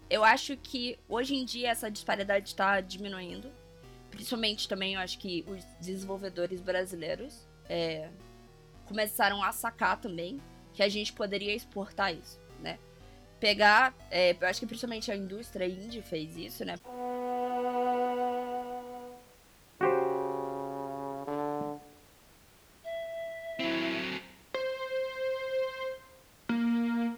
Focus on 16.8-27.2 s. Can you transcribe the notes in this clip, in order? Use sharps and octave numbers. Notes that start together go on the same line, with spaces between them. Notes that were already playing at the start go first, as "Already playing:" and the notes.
B3 F#5
C#3 F#4 G4 C5
D3
E5
F#3 C4 E4
C5
A#3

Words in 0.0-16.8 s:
Eu acho que hoje em dia essa disparidade está diminuindo. Principalmente também eu acho que os desenvolvedores brasileiros é, começaram a sacar também que a gente poderia exportar isso, né? Pegar, é, eu acho que principalmente a indústria indie fez isso, né?